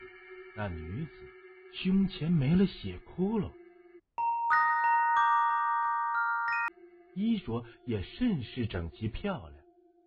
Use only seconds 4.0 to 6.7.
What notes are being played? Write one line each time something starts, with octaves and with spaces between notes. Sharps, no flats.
A#5
D#6 F#6 A#6
A#5
D6 G6
A#5
D6 G6
F6
A#6 D#7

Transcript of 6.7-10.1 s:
衣着也甚是整齐漂亮，